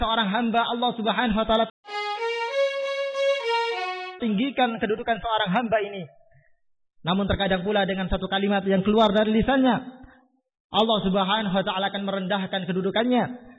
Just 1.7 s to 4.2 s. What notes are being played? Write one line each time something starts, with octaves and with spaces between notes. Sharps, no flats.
G#4
A#4
C#5
C#5
C#5
A#4
F#4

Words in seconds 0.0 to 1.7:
seorang hamba Allah Subhanahu wa taala